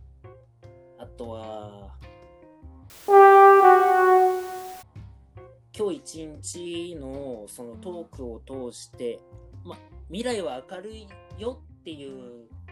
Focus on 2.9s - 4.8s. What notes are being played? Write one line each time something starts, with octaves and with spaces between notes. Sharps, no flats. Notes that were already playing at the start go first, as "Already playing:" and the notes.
G4
F#4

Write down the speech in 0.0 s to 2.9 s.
あとは、